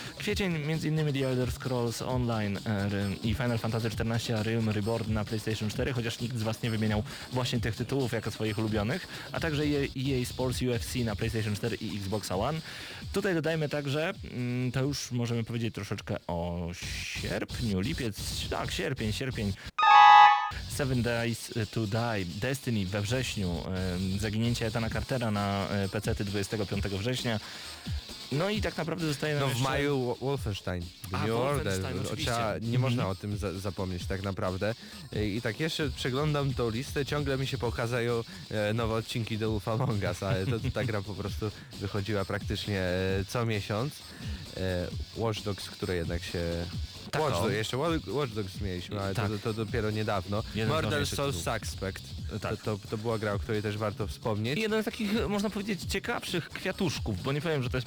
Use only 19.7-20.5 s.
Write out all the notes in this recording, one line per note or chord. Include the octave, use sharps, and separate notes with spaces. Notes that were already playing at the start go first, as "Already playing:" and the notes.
G#5 A5 B5 C#6 D#6